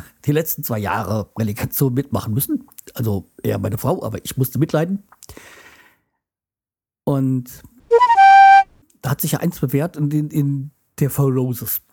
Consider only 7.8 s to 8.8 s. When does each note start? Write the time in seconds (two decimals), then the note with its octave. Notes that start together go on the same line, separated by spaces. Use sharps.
7.91 A#4
8.00 B5
8.08 A#5
8.16 G5